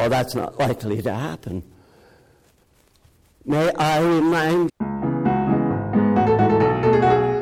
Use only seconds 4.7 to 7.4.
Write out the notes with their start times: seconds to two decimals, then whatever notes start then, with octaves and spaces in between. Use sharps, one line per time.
4.80 C#2
5.02 C#3 E3 B3
5.25 C#2 F#4
5.47 C#3 E3 G#3 B3
5.70 G#1
5.93 G#2 G#3 B3
6.16 A1 F#4
6.27 A4
6.38 G#2 E3 A3 F#4
6.50 A4
6.60 B1 A4
6.83 B2 A3 A4
6.93 G#4
7.02 F#4
7.06 B1 G#4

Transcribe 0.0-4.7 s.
oh, that's not likely to happen. May I remind